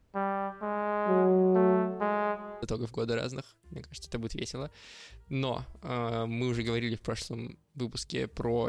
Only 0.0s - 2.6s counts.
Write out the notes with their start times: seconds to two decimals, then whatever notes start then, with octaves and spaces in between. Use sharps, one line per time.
0.15 G3
0.62 G#3
1.08 F#3
1.55 A3
2.01 G#3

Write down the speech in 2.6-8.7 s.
итогов года разных. Мне кажется, это будет весело. Но э, мы уже говорили в прошлом выпуске про